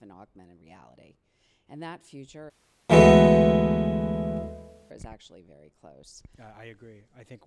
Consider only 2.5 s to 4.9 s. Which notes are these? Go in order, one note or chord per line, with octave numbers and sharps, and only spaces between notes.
D2 E3 G#3 A3 B3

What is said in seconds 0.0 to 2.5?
in augmented reality. And that future